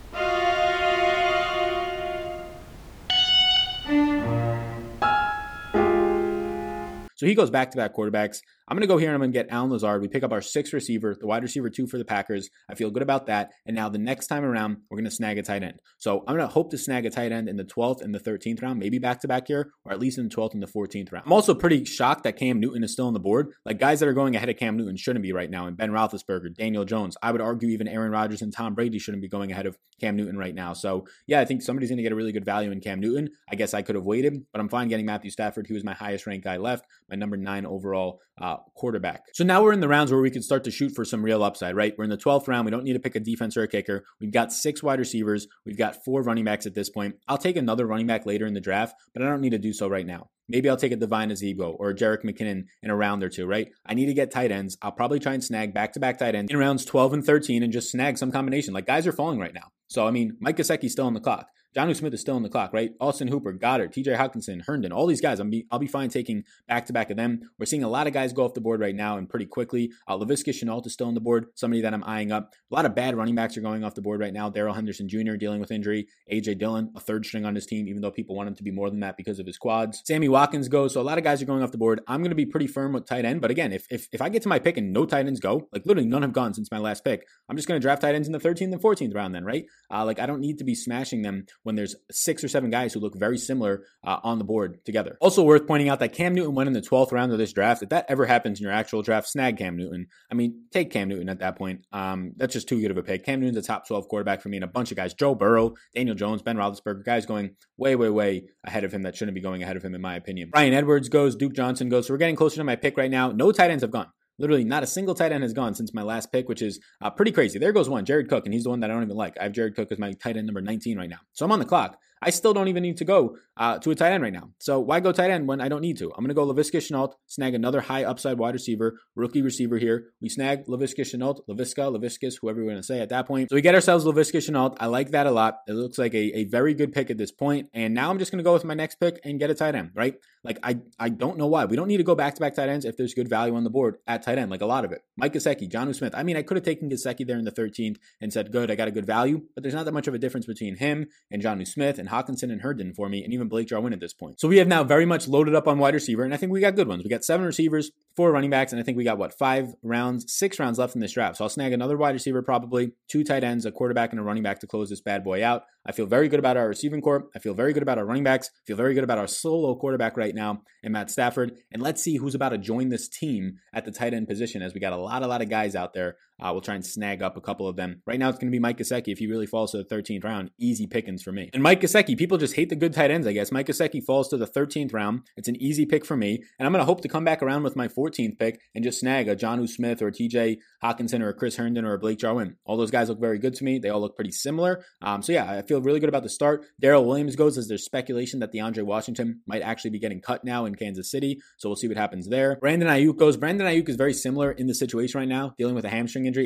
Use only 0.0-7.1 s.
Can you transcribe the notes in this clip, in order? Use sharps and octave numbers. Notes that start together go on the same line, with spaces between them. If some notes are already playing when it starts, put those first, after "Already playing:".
F4 F#4 D#5 F5
F#5
D4
A#2
G#5 E6 F6 G#6
G#3 F4 G4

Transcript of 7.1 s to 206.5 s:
So he goes back to back quarterbacks. I'm going to go here and I'm going to get Allen Lazard. We pick up our sixth receiver, the wide receiver two for the Packers. I feel good about that. And now the next time around, we're going to snag a tight end. So I'm going to hope to snag a tight end in the 12th and the 13th round, maybe back to back here, or at least in the 12th and the 14th round. I'm also pretty shocked that Cam Newton is still on the board. Like guys that are going ahead of Cam Newton shouldn't be right now. And Ben Roethlisberger, Daniel Jones. I would argue even Aaron Rodgers and Tom Brady shouldn't be going ahead of Cam Newton right now. So yeah, I think somebody's going to get a really good value in Cam Newton. I guess I could have waited, but I'm fine getting Matthew Stafford. He was my highest ranked guy left, my number nine overall uh, quarterback. So now we're in the rounds where we can start to shoot for some real upside, right? We're in the 12th round. We don't need to pick a defense or a kicker. We've got six wide receivers. We've got four running backs at this point. I'll take another running back later in the draft, but I don't need to do so right now. Maybe I'll take a Devine Ozigbo or a Jerick McKinnon in a round or two, right? I need to get tight ends. I'll probably try and snag back to back tight ends in rounds 12 and 13 and just snag some combination. Like guys are falling right now. So, I mean, Mike Gesicki's still on the clock. Jonnu Smith is still on the clock, right? Austin Hooper, Goedert, TJ Hockenson, Herndon, all these guys. I'm be, I'll be fine taking back to back of them. We're seeing a lot of guys go off the board right now and pretty quickly. Uh, Laviska Shenault is still on the board, somebody that I'm eyeing up. A lot of bad running backs are going off the board right now. Darrell Henderson Jr. dealing with injury. AJ Dillon, a third string on his team, even though people want him to be more than that because of his quads. Sammy Watkins goes. So a lot of guys are going off the board. I'm going to be pretty firm with tight end. But again, if, if, if I get to my pick and no tight ends go, like literally none have gone since my last pick, I'm just going to draft tight ends in the 13th and 14th round then, right? Uh, like I don't need to be smashing them when there's six or seven guys who look very similar uh, on the board together. Also worth pointing out that Cam Newton went in the 12th round of this draft. If that ever happens in your actual draft, snag Cam Newton. I mean, take Cam Newton at that point. Um, that's just too good of a pick. Cam Newton's a top 12 quarterback for me and a bunch of guys. Joe Burrow, Daniel Jones, Ben Roethlisberger, guys going way, way, way ahead of him that shouldn't be going ahead of him in my opinion. Bryan Edwards goes, Duke Johnson goes. So we're getting closer to my pick right now. No tight ends have gone. Literally, not a single tight end has gone since my last pick, which is uh, pretty crazy. There goes one, Jared Cook, and he's the one that I don't even like. I have Jared Cook as my tight end number 19 right now. So I'm on the clock. I still don't even need to go uh, to a tight end right now. So why go tight end when I don't need to? I'm going to go Laviska Shenault, snag another high upside wide receiver, rookie receiver here. We snag Laviska Shenault, Laviska, Laviskas, whoever we're going to say at that point. So we get ourselves Laviska Shenault. I like that a lot. It looks like a, a very good pick at this point. And now I'm just going to go with my next pick and get a tight end, right? Like I, I don't know why. We don't need to go back to back tight ends if there's good value on the board at tight end, like a lot of it. Mike Gesicki, Jonnu Smith. I mean, I could have taken Gesicki there in the 13th and said, good, I got a good value, but there's not that much of a difference between him and Jonnu Smith and Hockenson and Herndon for me, and even Blake Jarwin at this point. So we have now very much loaded up on wide receiver, and I think we got good ones. We got seven receivers, four running backs, and I think we got what five rounds, six rounds left in this draft. So I'll snag another wide receiver, probably two tight ends, a quarterback, and a running back to close this bad boy out. I feel very good about our receiving corps. I feel very good about our running backs. I feel very good about our solo quarterback right now, and Matt Stafford. And let's see who's about to join this team at the tight end position, as we got a lot, a lot of guys out there uh, we'll try and snag up a couple of them. Right now, it's going to be Mike Gesicki. If he really falls to the 13th round, easy pickings for me. And Mike Gesicki, people just hate the good tight ends, I guess. Mike Gesicki falls to the 13th round. It's an easy pick for me. And I'm going to hope to come back around with my 14th pick and just snag a Jonnu Smith or a TJ Hockenson or a Chris Herndon or a Blake Jarwin. All those guys look very good to me. They all look pretty similar. Um, so yeah, I feel really good about the start. Darrel Williams goes as there's speculation that DeAndre Washington might actually be getting cut now in Kansas City. So we'll see what happens there. Brandon Aiyuk goes. Brandon Aiyuk is very similar in the situation right now, dealing with a hamstring injury.